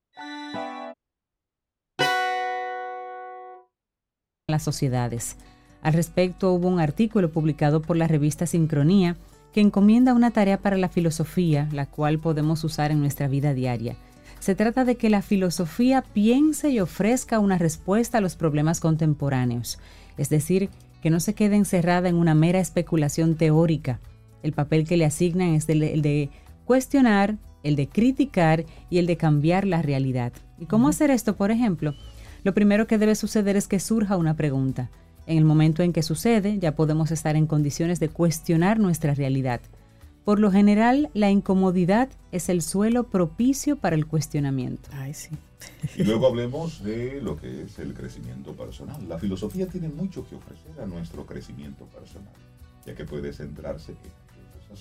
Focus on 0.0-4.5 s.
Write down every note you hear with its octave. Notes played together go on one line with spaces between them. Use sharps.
D4 F#5 A5 F#6 A6 B6
B3 D5 E5 G5 G#5 C#6
F#4 B4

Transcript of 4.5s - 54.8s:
las sociedades. Al respecto hubo un artículo publicado por la revista Sincronía que encomienda una tarea para la filosofía, la cual podemos usar en nuestra vida diaria. Se trata de que la filosofía piense y ofrezca una respuesta a los problemas contemporáneos, es decir, que no se quede encerrada en una mera especulación teórica. El papel que le asignan es el de, cuestionar, el de criticar y el de cambiar la realidad. ¿Y cómo hacer esto, por ejemplo? Lo primero que debe suceder es que surja una pregunta. En el momento en que sucede, ya podemos estar en condiciones de cuestionar nuestra realidad. Por lo general, la incomodidad es el suelo propicio para el cuestionamiento. Ay, sí. Y luego hablemos de lo que es el crecimiento personal. La filosofía tiene mucho que ofrecer a nuestro crecimiento personal, ya que puede centrarse en esos